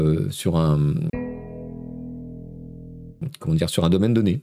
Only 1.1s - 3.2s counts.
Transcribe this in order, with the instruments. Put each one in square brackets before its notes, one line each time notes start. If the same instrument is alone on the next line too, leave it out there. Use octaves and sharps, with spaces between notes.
[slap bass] E1 G#3 [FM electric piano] B3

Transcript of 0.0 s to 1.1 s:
sur, un,